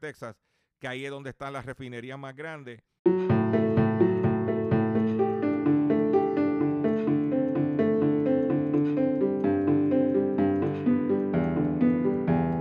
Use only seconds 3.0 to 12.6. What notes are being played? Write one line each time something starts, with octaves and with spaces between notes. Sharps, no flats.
F#3
A2
A3
A2
F#3
A2
A3
A2
A3
G4
D4
D3
A3
G4
D4
D3
A3
D3
C4
D3
A3
D3
C4
D3
D3
C4
G3
G2
D3
C4
G3
G2
D3
B3
G3
E2
D3
B3
G3
E2